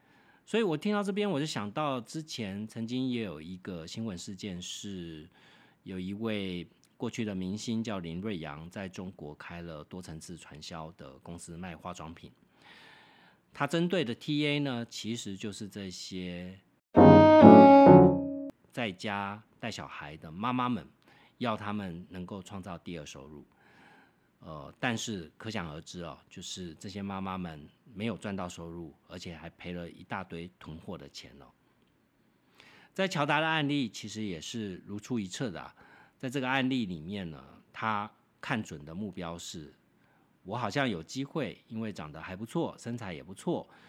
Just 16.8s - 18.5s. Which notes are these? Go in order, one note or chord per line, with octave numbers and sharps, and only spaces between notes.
G1 G2 D#3 G#3 C#4 D#4
A2 F#3 A3 C#4 D4
F2 D3 F#3